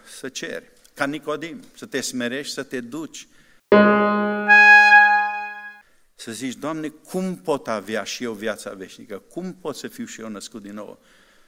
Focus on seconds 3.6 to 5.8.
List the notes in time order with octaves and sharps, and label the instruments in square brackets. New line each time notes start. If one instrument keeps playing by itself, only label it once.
[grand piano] G#3
[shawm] G#5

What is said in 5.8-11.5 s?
să zici, Doamne, cum pot avea și eu viața veșnică? Cum pot să fiu și eu născut din nou?